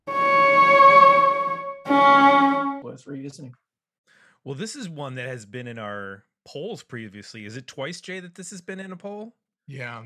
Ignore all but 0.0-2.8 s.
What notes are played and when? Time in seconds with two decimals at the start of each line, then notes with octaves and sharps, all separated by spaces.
0.12 C#5
1.88 C#4